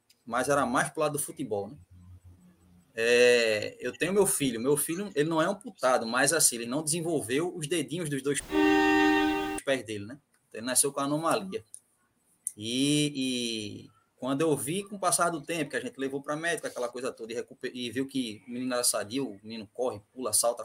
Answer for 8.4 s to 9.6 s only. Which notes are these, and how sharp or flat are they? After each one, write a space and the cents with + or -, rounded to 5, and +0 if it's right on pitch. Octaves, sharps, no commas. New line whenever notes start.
D#4 -25 G4 -5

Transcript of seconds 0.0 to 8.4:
Mas era mais para o lado do futebol, né? É, eu tenho meu filho. Meu filho, ele não é amputado, mas assim, ele não desenvolveu os dedinhos dos dois